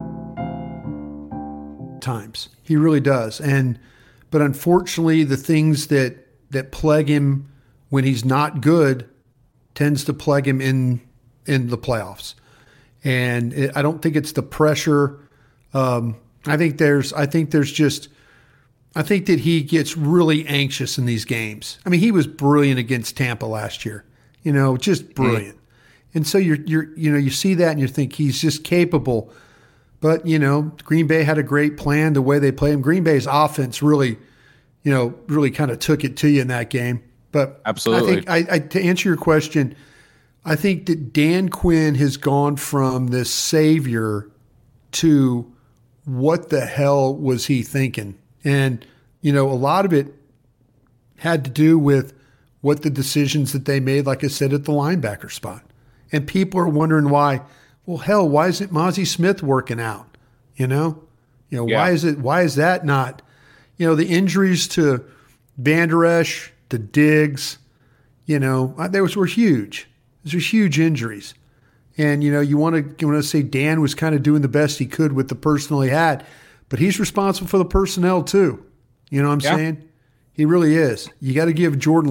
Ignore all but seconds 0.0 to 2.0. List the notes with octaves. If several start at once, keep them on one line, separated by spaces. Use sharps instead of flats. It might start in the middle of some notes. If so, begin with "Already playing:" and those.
Already playing: D2 C3 E3
D2 C3 E3 F5
D2 D3
D2 D3 G5
C3 E3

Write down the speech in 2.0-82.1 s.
times. He really does. And but unfortunately the things that that plague him when he's not good tends to plague him in in the playoffs. And it, I don't think it's the pressure. Um, I think there's I think there's just I think that he gets really anxious in these games. I mean, he was brilliant against Tampa last year. You know, just brilliant. And so you're you're you know you see that and you think he's just capable. But you know, Green Bay had a great plan the way they play him. Green Bay's offense really, you know, really kind of took it to you in that game. But Absolutely. I think I, I to answer your question, I think that Dan Quinn has gone from this savior to what the hell was he thinking? And, you know, a lot of it had to do with what the decisions that they made, like I said, at the linebacker spot. And people are wondering why, well, hell, why isn't Mazi Smith working out? You know? You know, why is it why is that not? You know, the injuries to Van Der Esch, to Diggs, you know, uh, those were huge. Those were huge injuries. And you know, you want to you want to say Dan was kind of doing the best he could with the personnel he had, but he's responsible for the personnel too. You know what I'm Yeah. saying? He really is. You got to give Jourdan